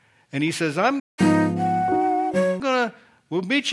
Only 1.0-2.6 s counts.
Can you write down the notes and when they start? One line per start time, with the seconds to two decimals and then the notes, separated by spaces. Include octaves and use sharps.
1.20 G#2 F3 B3 D#4
1.58 F#5
1.88 D#4 F#4
2.33 F#3 C#5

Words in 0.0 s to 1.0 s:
And he says, I'm